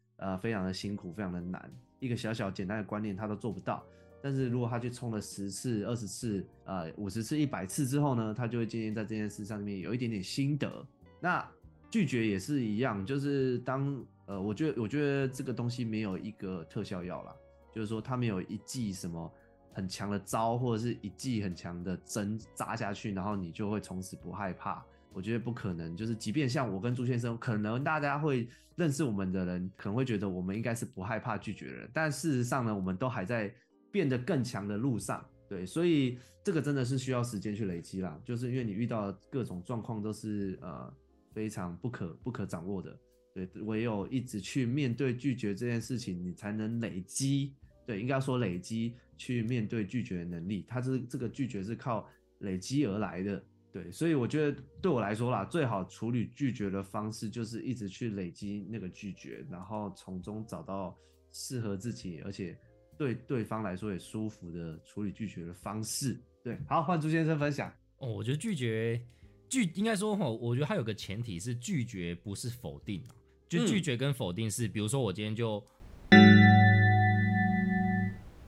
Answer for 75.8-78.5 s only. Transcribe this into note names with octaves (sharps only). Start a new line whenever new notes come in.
G#2 F#3 F#5 A6 B6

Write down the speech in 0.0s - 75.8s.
呃非常的辛苦，非常的难。一个小小简单的观念他都做不到。但是如果他去冲了十次、二十次、呃五十次、一百次之后呢，他就会渐渐在这件事上面有一点点心得。那拒绝也是一样，就是当呃我觉得我觉得这个东西没有一个特效药啦，就是说他没有一剂什么。很强的招，或者是一剂很强的针扎下去，然后你就会从此不害怕。我觉得不可能，就是即便像我跟朱先生，可能大家会认识我们的人，可能会觉得我们应该是不害怕拒绝的人，但事实上呢，我们都还在变得更强的路上。对，所以这个真的是需要时间去累积啦。就是因为你遇到各种状况都是呃非常不可不可掌握的，对，唯有一直去面对拒绝这件事情，你才能累积。对，应该说累积去面对拒绝的能力，它是这个拒绝是靠累积而来的。对，所以我觉得对我来说啦，最好处理拒绝的方式就是一直去累积那个拒绝，然后从中找到适合自己而且对对方来说也舒服的处理拒绝的方式。对，好，换朱先生分享。哦，我觉得拒绝拒应该说哈，我觉得它有个前提是拒绝不是否定啊，就拒绝跟否定是，比如说我今天就